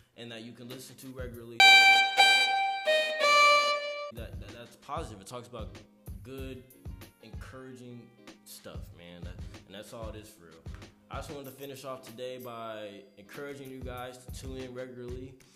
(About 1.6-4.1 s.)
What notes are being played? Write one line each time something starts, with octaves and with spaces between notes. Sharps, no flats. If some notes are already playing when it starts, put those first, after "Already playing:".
Already playing: G5
G5
D#5
D5